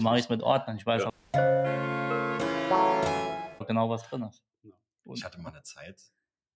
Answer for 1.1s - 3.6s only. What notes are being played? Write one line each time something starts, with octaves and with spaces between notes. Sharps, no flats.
C#3 C5 D#5 F5
A3 F4 C#5
A#4
C#3 E3 C#4 E4 F4
F#3 A3
E5 G#5